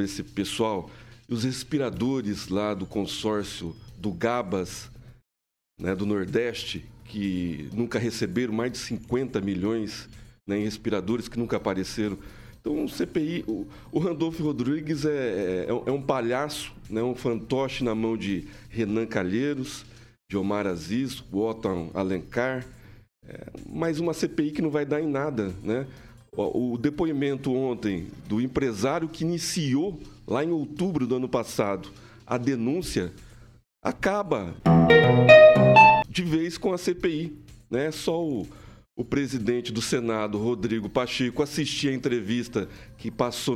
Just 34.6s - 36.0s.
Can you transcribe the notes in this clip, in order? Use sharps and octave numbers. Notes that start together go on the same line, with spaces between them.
E2
A#4
B2
D#5
C2
A5